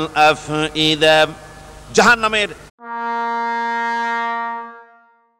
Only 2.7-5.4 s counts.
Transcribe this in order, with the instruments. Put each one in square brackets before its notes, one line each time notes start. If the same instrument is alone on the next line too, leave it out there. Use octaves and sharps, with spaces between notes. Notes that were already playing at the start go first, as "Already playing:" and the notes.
[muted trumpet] A#3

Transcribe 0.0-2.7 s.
আফইদা জাহান্নামের